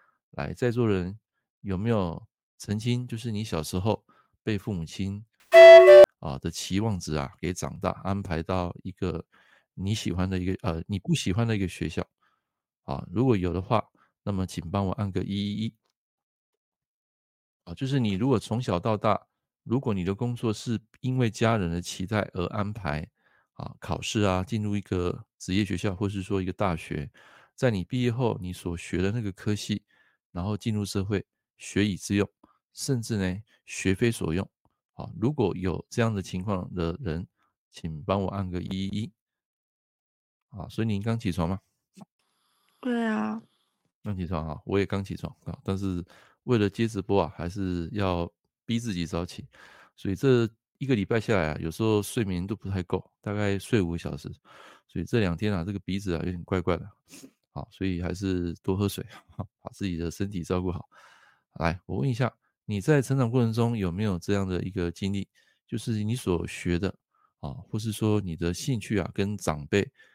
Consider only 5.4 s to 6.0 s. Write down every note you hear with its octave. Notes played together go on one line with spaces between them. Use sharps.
F#4 E5
D5